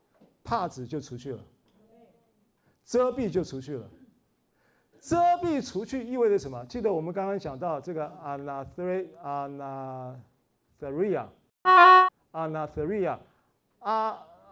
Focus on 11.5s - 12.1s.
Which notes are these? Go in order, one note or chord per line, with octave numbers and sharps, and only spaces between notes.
F#4
F4
F#4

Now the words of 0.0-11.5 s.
帕子就出去了，遮蔽就出去了。遮蔽除去意味着什么？记得我们刚刚讲到这个 anathria anathria